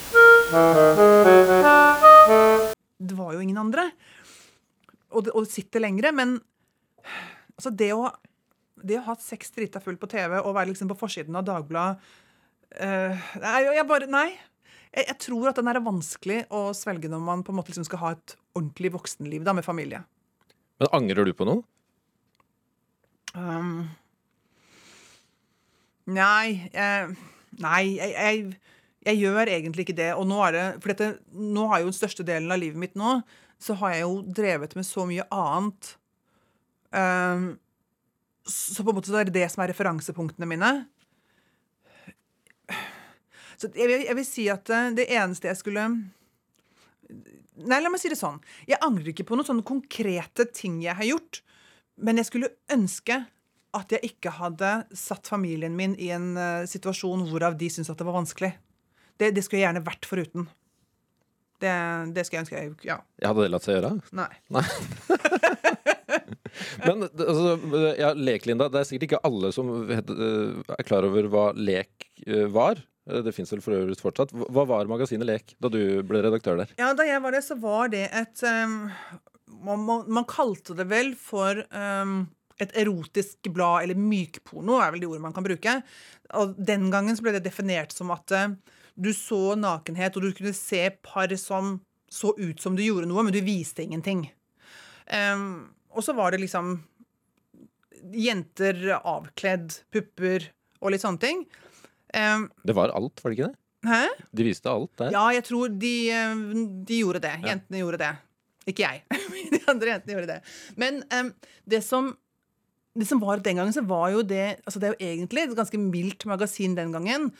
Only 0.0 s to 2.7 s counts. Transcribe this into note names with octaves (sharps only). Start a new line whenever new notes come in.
A#4
E3
D#3
G#3
F#3
F#3
D4
D#5
A3